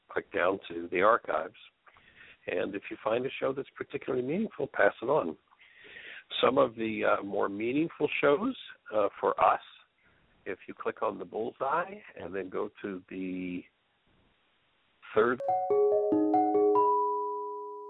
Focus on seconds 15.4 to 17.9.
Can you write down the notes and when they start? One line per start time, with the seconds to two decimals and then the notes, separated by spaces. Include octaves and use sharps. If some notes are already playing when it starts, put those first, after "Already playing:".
Already playing: C#5
15.48 F#5
15.70 G#4
15.92 D#5
16.12 D#4
16.34 F#5
16.54 G#4
16.75 B5